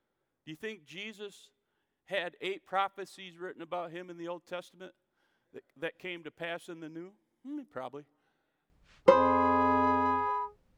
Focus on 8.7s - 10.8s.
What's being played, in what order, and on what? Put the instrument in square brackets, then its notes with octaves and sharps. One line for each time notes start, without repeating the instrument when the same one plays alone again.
[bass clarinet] F2 [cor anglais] G#4 [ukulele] C5 [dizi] B5